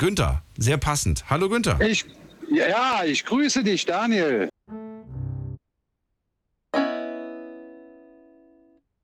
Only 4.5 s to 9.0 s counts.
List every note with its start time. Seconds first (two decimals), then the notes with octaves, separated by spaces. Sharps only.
4.68 A3
5.07 C2 G2
6.74 B3 C#4 E4 D#5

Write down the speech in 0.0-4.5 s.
Günther, sehr passend. Hallo Günther. Ich, ja, ich grüße dich, Daniel.